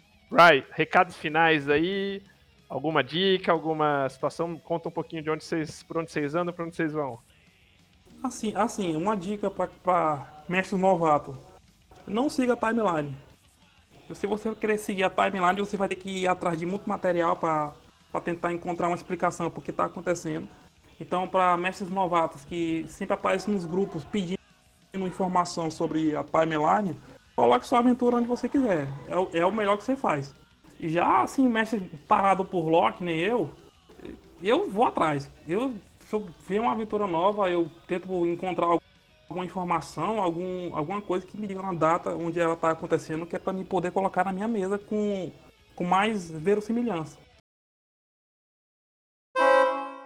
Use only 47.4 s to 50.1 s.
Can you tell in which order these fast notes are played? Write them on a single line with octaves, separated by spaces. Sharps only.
C5 E4 C#4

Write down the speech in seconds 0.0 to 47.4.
Right, recados finais aí. Alguma dica, alguma situação? Conta um pouquinho de onde vocês, por onde vocês andam, por onde vocês vão. Assim, assim, uma dica para mestre novato. Não siga a timeline. Se você querer seguir a timeline, você vai ter que ir atrás de muito material para tentar encontrar uma explicação por que está acontecendo. Então, para mestres novatos que sempre aparecem nos grupos pedindo informação sobre a timeline, coloque sua aventura onde você quiser. É, é o melhor que você faz. Já assim, mestre parado por Loki, nem eu, eu vou atrás. Eu, se eu ver uma aventura nova, eu tento encontrar alguma informação, algum, alguma coisa que me diga uma data onde ela está acontecendo, que é para me poder colocar na minha mesa com, com mais verossimilhança.